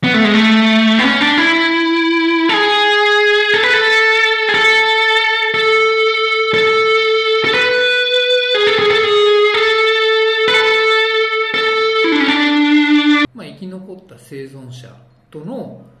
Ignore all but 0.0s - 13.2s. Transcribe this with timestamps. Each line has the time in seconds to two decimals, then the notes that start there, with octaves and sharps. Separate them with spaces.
0.04 B3
0.14 A3
0.24 G#3
0.34 A3
0.99 B3
1.04 C#4
1.20 D4
1.38 E4
2.49 A4
2.54 G#4
3.54 A4
3.64 B4
3.73 A4
4.49 G#4
4.54 A4
5.54 A4
6.54 A4
7.45 A4
7.54 B4
8.55 G#4
8.67 A4
8.79 G#4
8.91 A4
9.04 G#4
9.54 A4
10.48 B4
10.54 A4
11.54 A4
12.04 E4
12.12 D4
12.20 C#4
12.28 D4